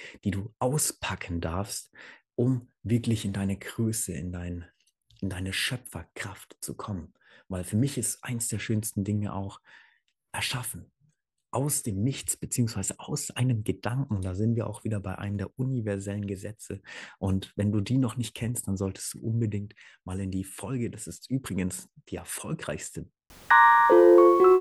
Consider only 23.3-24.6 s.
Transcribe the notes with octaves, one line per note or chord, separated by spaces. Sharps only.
A#5 C6 D6 F#6 G#6 A#6
F4 A4 C5
C#6
F#4 E6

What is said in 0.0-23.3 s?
die du auspacken darfst, um wirklich in deine Größe, in, dein, in deine Schöpferkraft zu kommen. Weil für mich ist eins der schönsten Dinge auch erschaffen aus dem Nichts, beziehungsweise aus einem Gedanken, da sind wir auch wieder bei einem der universellen Gesetze. Und wenn du die noch nicht kennst, dann solltest du unbedingt mal in die Folge, das ist übrigens die erfolgreichste